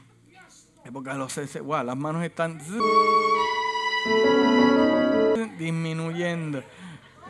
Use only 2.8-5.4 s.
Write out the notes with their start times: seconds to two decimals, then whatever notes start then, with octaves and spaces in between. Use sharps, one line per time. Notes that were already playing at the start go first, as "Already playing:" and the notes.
Already playing: G#3 A3 D#4 C#6
3.36 B5
4.05 A3
4.24 C#4
4.35 B3
4.41 A3
4.58 C#4
4.76 D#4 B5
4.93 C#4
5.11 A3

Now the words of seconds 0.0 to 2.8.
Época de los 60. Wow, las manos están